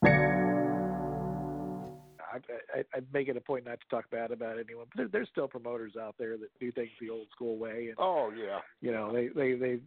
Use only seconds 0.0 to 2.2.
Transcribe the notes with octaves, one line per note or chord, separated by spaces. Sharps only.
B1 D3 D4 G#6 A#6 C#7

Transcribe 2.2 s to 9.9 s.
I, I I make it a point not to talk bad about anyone, but there, there's still promoters out there that do things the old school way, and Oh yeah, you know they they they